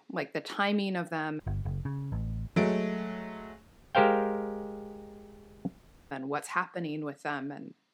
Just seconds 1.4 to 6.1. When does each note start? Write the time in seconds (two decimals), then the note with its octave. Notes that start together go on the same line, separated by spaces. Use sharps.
1.47 G1
1.65 F#1
1.85 C#3
2.12 A1
2.56 F#3 G#3 A3 D7
3.95 G#3 G4 A#4 C5 F5 G5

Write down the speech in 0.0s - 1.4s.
like the timing of them